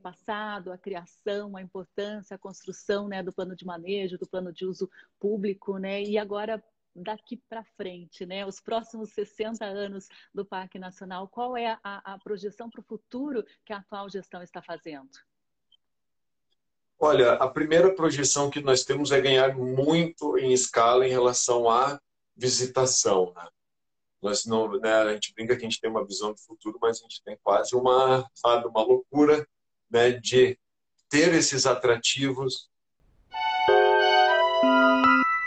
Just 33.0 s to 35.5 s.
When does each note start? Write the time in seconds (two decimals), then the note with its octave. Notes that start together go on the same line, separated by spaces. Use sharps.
33.34 F#5 A5
33.68 F#4 G#4 C5 D#5 G6
34.00 F#5
34.31 E5 B5
34.63 C4 D#6 F6
35.04 E6 B6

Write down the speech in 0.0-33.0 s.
passado, a criação, a importância, a construção né, do plano de manejo, do plano de uso público, né? E agora, daqui para frente, né? Os próximos 60 anos do Parque Nacional, qual é a, a projeção para o futuro que a atual gestão está fazendo? Olha, a primeira projeção que nós temos é ganhar muito em escala em relação à visitação. Né? Nós não, né, a gente brinca que a gente tem uma visão de futuro, mas a gente tem quase uma, sabe, uma loucura né, de ter esses atrativos